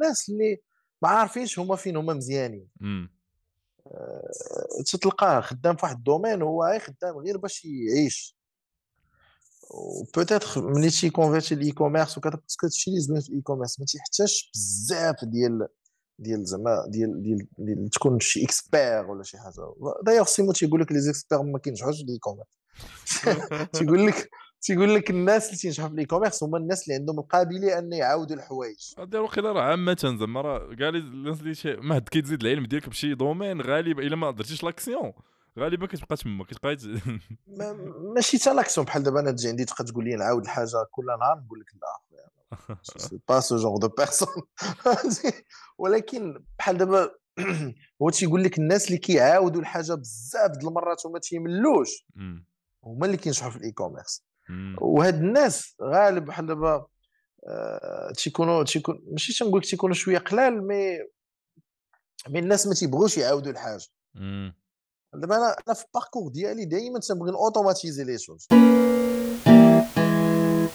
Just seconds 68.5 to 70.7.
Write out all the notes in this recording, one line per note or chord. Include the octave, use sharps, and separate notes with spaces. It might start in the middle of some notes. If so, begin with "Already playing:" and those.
A#3 C#4 B4
E3 G3 A#3 G4
E3 G#3